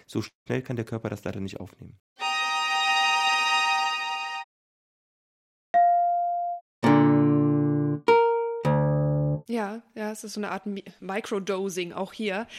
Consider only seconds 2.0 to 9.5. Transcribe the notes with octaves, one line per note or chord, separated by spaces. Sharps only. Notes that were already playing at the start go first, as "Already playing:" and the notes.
G5 A#5 D#6
F5
A#2 D3
A#4
D2